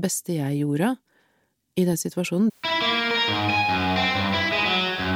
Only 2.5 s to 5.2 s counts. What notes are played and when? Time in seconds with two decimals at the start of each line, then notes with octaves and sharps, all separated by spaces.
2.65 E4
2.82 A#3
3.11 A#4
3.28 G#2
3.50 G#5
3.69 F#2
3.97 C4
4.15 G2
4.33 E4
4.52 G#3
4.66 F#3
4.99 F#2